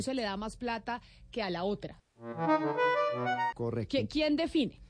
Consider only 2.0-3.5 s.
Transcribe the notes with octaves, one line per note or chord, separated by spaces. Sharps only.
A#2
E3
D#4
D3
B4
D5
B2
F#5
A#5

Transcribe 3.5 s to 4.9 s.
Correcto. ¿Qui- ¿Quién define?